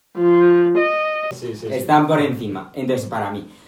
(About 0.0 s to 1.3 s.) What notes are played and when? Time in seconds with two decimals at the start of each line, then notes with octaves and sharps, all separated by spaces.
0.16 F3
0.77 D#5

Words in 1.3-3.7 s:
Sí, sí, sí. Están por encima. Entonces, para mí.